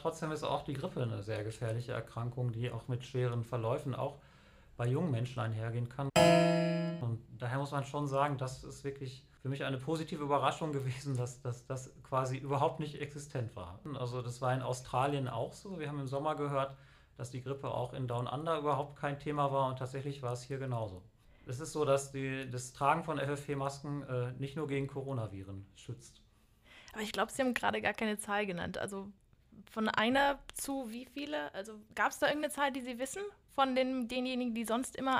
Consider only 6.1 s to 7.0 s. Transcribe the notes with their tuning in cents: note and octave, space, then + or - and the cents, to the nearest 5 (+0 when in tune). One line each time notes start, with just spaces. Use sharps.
E3 +45 D#4 +20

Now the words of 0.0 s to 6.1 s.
trotzdem ist auch die Grippe eine sehr gefährliche Erkrankung, die auch mit schweren Verläufen auch bei jungen Menschen einhergehen kann.